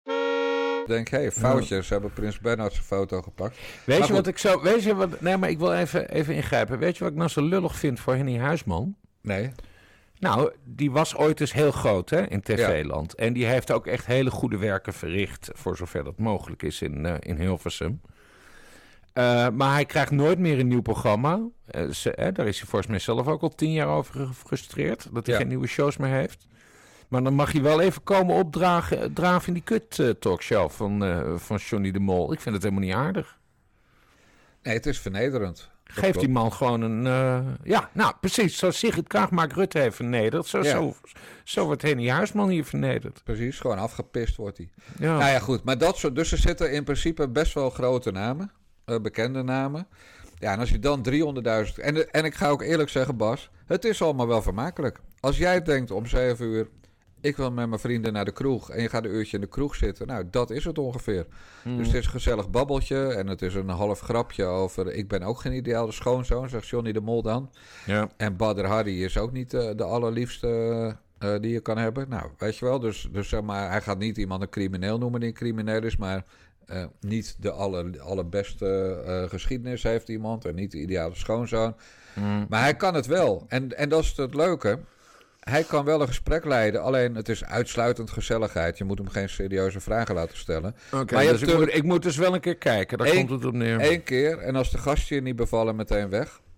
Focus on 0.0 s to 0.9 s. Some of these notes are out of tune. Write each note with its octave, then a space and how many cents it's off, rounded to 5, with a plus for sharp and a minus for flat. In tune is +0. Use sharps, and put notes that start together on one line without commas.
C#4 +0 A#4 +15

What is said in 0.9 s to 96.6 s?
Denk, hé, hey, foutje. Ze hebben Prins Bernhard zijn foto gepakt. Weet Maar je wat ik zo... Weet je wat... Nee, maar ik wil even, even ingrijpen. Weet je wat ik nou zo lullig vind voor Henny Huisman? Nee. Nou, die was ooit eens heel groot hè, in tv-land. En die heeft ook echt hele goede werken verricht... voor zover dat mogelijk is in, eh, in Hilversum. Eh, maar hij krijgt nooit meer een nieuw programma. Eh, ze, hè, daar is hij volgens mij zelf ook al tien jaar over gefrustreerd. Dat hij Ja. geen nieuwe shows meer heeft. Maar dan mag hij wel even komen opdragen draven in die kut-talkshow van, van Johnny de Mol. Ik vind het helemaal niet aardig. Nee, het is vernederend. Geef die man gewoon een... eh, ja, nou precies. Zoals Sigrid Kaag Mark Rutte heeft vernederd. Zo, Ja. zo, zo wordt Henny Huisman hier vernederd. Precies, gewoon afgepist wordt hij. Ja. Nou ja, goed. Maar dat soort. Dus er zitten in principe best wel grote namen. eh, bekende namen. Ja, en als je dan 300.000. En, en ik ga ook eerlijk zeggen, Bas. Het is allemaal wel vermakelijk. Als jij denkt om 7 uur. Ik wil met mijn vrienden naar de kroeg. En je gaat een uurtje in de kroeg zitten. Nou, dat is het ongeveer. Dus het is een gezellig babbeltje. En het is een half grapje over. Ik ben ook geen ideale schoonzoon, zegt Johnny de Mol dan. ja. En Badr Hari is ook niet eh, de allerliefste eh, die je kan hebben. Nou, weet je wel. Dus, dus zeg maar, hij gaat niet iemand een crimineel noemen die een crimineel is. Maar eh, niet de aller, allerbeste geschiedenis heeft iemand. En niet de ideale schoonzoon. Maar hij kan het wel. En, en dat is het leuke. Hij kan wel een gesprek leiden. Alleen het is uitsluitend gezelligheid. Je moet hem geen serieuze vragen laten stellen. Oké, Maar je dus ik, moet, ik moet dus wel een keer kijken. Daar Eén- komt het op neer. Eén keer. En als de gasten je niet bevallen, meteen weg.